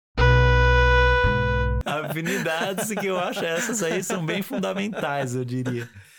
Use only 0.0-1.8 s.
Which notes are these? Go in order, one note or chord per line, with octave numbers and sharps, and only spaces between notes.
B1 B4
B1 G#2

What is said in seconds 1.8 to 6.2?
Afinidades que eu acho essas aí são bem fundamentais, eu diria.